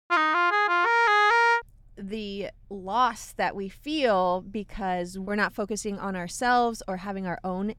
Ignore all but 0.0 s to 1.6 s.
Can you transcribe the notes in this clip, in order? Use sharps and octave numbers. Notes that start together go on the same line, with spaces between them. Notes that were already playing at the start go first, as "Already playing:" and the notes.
F4
D#4
F4
G#4
F4
A#4
G#4
A#4